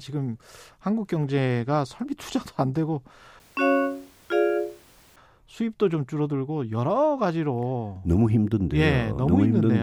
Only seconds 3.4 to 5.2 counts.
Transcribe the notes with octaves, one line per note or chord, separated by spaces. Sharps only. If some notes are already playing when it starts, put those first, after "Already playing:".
C#4 F#4 C#5 F5
F4 G#4 D5 F5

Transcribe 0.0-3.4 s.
지금 한국 경제가 설비 투자도 안 되고